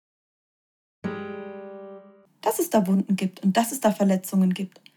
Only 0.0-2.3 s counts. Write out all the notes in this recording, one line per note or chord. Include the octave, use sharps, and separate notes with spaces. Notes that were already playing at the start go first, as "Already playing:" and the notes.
G3 G#3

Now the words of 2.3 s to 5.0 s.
dass es da Wunden gibt und dass es da Verletzungen gibt.